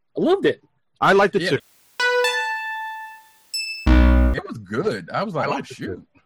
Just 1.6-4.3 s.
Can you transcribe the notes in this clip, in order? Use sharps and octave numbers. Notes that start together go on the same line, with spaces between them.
B4
A5
E7
B1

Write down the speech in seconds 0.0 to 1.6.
I loved it. I liked it Yeah, too.